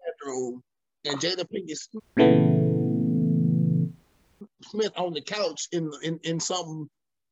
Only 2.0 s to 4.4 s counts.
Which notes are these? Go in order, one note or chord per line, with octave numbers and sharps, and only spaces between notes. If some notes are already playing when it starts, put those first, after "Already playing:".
A#2 C#3 E3 A3 B3